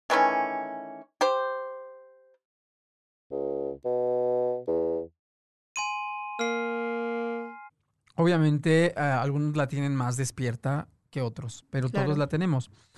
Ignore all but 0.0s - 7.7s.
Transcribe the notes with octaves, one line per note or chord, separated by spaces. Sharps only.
D#3 E3 A3 C#4
G4 C5
C#2
B2
E2
G#5 C6 D#7
A#3 F6 C7